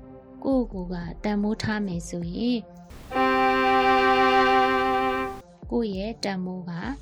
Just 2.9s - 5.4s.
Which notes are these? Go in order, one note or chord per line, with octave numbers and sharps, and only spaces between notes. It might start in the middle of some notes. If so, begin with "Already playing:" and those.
C4 G4